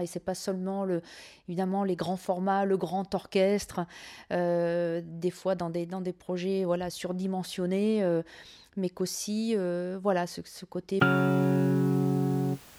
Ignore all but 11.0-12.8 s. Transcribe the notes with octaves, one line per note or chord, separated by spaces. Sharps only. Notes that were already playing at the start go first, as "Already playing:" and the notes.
C#3 F#3 F6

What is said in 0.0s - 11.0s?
Et c'est pas seulement le, évidemment les grands formats, le grand orchestre, euh, des fois dans des, dans des projets voilà, surdimensionnés, euh, mais qu'aussi voilà, ce, ce, côté